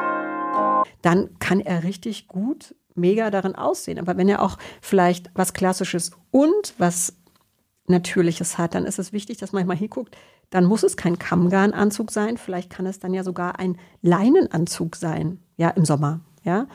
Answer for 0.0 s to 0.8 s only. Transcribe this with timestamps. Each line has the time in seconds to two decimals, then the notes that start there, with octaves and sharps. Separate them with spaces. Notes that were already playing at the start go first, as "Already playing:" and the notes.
Already playing: D#3 G#3 C#4 D#4 F4 C5
0.53 D#3 G#3 C4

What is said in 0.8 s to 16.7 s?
Dann kann er richtig gut mega darin aussehen. Aber wenn er auch vielleicht was Klassisches und was Natürliches hat, dann ist es wichtig, dass man mal hinguckt. Dann muss es kein Kammgarnanzug sein. Vielleicht kann es dann ja sogar ein Leinenanzug sein, ja, im Sommer, ja.